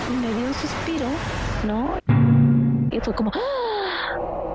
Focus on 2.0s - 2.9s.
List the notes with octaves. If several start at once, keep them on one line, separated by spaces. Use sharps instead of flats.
A2 C#3 A#3 C4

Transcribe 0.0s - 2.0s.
me dio un suspiro, ¿no?